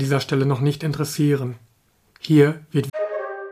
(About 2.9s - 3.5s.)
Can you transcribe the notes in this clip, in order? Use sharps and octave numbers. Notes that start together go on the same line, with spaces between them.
D#5
G#4
D#5
C#5
G4